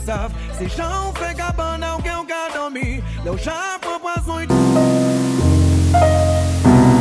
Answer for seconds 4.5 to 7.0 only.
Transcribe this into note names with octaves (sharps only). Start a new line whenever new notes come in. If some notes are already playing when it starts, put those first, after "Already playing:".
Already playing: C2 C3 F3 B3
D#5
F1 F2 D#3
F5
D#5
C2 B2 B3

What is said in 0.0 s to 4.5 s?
saf Se jan ou fe gaban A ou gen ou ka domi Le ou jan pou poason Yon